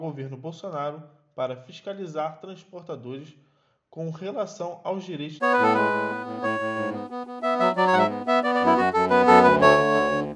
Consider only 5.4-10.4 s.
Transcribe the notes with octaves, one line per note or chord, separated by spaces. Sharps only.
B3 C#5
B4
A2 A4
G#3 B4
A2
B3
A2
A2 C#5
A2
G#2
B3
B3
B3
B3 E5
F#3 E5
F#3 D5
C#5
G#2 F#5
E5
B3
B3 E5
B3 D5
D5
F#2
E4
F#2 F#4
F#2 A4
B3 B4
F#2 A4
D2 B4
A3 C#5
D3
D2
D3